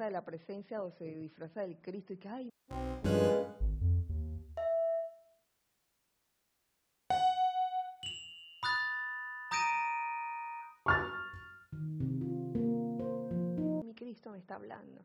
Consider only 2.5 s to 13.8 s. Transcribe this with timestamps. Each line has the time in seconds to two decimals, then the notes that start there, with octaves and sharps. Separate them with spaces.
2.71 B1 C4
3.04 G2 A#2 F3 G#3 C#4 B4 F#6
3.60 G#1
3.81 F2
4.09 D#2
4.57 E5
7.10 F#5
8.03 F7 F#7
8.63 B5 D#6 F#6 A6
9.51 A#5 D#6 G6 A#6 D7 D#7
10.86 C#6 F6 A6
11.73 D#3
12.00 C3
12.21 F4
12.55 A#3
13.00 C5
13.31 F3
13.58 D#4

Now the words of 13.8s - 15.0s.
mi Cristo me está hablando.